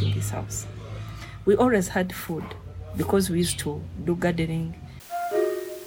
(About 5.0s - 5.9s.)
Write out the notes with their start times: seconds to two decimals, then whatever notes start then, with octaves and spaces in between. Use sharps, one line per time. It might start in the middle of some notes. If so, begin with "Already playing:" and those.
5.11 F5
5.31 F4 F#4 G#4 D#5